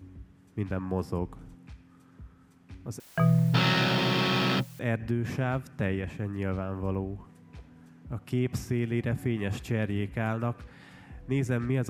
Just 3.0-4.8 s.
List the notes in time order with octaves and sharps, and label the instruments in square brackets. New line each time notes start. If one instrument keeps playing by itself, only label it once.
[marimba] B2 E3
[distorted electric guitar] C2 F#3